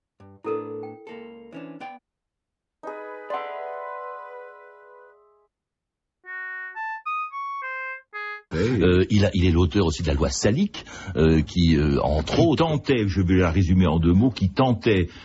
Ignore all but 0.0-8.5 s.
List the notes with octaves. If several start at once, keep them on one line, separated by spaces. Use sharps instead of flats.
G2
A2 B3 D4 E4 A4 A#4
G5
C#2 A#3 A4
E3 C#4 D4 C5
B3 D5 G5
D#4 G#4 B4
D5 E5 F#5 C6
F#4
A5
D#6
C#6
C5
G#4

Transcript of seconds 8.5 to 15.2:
Euh, il, a, il est l'auteur aussi de la loi salique, qui, entre autres... tentait, je vais la résumer en deux mots, qui tentait